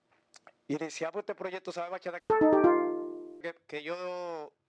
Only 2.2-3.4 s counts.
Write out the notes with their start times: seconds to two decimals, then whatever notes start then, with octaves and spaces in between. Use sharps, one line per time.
2.30 A4
2.41 D#4
2.53 G4
2.64 F4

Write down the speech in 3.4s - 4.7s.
Que, que yo